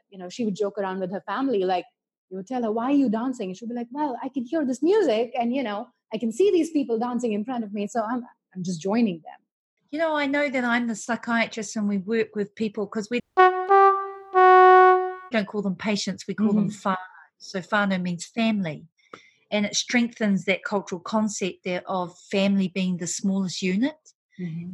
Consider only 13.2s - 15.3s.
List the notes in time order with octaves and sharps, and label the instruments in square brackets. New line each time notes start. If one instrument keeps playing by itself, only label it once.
[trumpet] F#4
G4
F#4